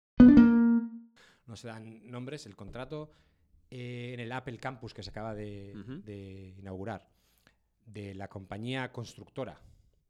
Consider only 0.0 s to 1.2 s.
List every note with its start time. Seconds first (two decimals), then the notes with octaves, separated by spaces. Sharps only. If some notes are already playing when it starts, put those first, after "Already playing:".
0.20 B3
0.28 D4
0.37 A#3